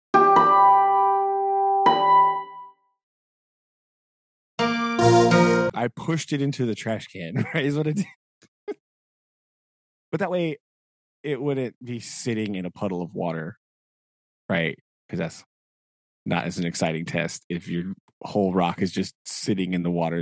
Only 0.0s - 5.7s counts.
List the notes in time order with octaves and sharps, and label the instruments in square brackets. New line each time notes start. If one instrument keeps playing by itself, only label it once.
[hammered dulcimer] G4
B5
B5
[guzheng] A#3 [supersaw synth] D6
[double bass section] A#1 [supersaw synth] F4 A#4 F5
[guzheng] F3 [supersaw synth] A#4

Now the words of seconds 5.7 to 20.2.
I pushed it into the trash can, right? Is what I did. But that way it wouldn't be sitting in a puddle of water, right? Because that's not as an exciting test if your whole rock is just sitting in the water